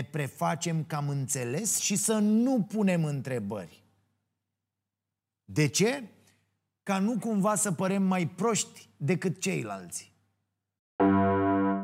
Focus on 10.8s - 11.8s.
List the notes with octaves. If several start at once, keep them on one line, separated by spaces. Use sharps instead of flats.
G2